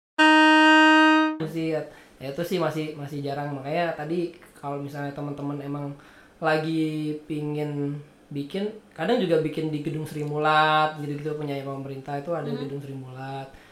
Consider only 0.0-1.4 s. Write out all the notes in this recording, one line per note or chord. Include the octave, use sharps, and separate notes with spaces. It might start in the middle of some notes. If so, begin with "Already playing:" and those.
D#4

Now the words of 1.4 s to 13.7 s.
mesti ya itu sih masih masih jarang. Makanya tadi kalau misalnya teman-teman emang lagi pingin bikin kadang juga bikin di gedung Sri Mulat gitu-gitu punya pemerintah itu ada gedung Sri Mulat